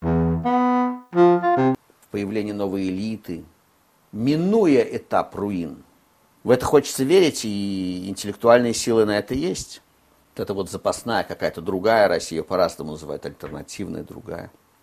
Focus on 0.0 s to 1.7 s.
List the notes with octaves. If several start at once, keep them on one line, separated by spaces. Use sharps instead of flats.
E2
B3
F3
F4
C3